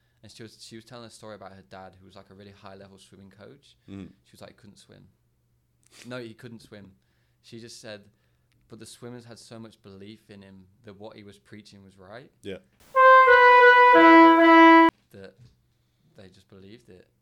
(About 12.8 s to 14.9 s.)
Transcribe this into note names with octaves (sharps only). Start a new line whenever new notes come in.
C5
B4
B4
E4
E4